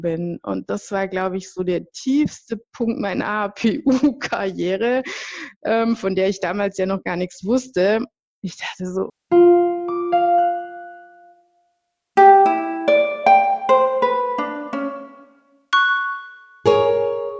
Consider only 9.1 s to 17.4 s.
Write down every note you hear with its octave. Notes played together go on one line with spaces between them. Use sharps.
F4
D6
F5
F#6
G4
E4
D5
G5
C5
B4
D4
C#4
C#6 F#6
G#4 A#4 C#5